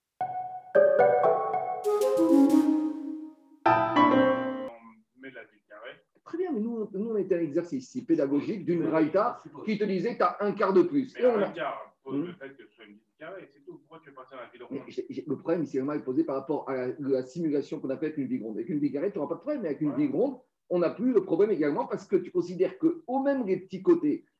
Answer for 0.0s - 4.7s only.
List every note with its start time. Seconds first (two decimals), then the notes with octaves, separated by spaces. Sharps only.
0.21 F#5
0.75 G#4 C#5 D5 G6
0.99 B4 D5 D#5 F#5
1.23 A4 E5 G5 C#6
1.54 F#5
1.85 G#4
2.02 C5
2.18 E4
2.30 C#4
2.50 D#4
3.66 E4 G5 A5 D#6
3.96 D4 B5 C#6
4.11 C4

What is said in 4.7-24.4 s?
Très bien, mais nous, nous on était un exercice ici pédagogique d'une raïta qui te disait que tu as un quart de plus. Mais un quart pose le hmm? fait que ce soit une carré, c'est tout. Pourquoi tu es passé à la ville ronde? Le problème ici est posé par rapport à la, simulation qu'on a faite avec une ville ronde. Avec une ville carrée, tu n'auras pas de problème, mais avec une ville ronde, on n'a plus le problème également parce que tu considères qu'au même les petits côtés,